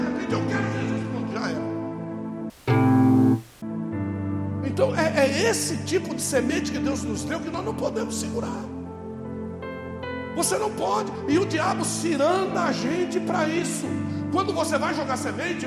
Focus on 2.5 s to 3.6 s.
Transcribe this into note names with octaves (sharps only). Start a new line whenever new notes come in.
A2 C3